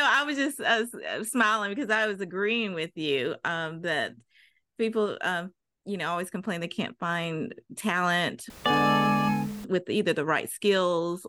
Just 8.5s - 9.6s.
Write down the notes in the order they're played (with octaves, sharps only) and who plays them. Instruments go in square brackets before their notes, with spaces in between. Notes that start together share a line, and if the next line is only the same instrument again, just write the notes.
[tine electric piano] D3 B3 [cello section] G#3 A4 [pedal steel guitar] D5 [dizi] G#5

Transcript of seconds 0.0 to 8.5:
I was just uh, smiling because I was agreeing with you um, that people, um, you know, always complain they can't find talent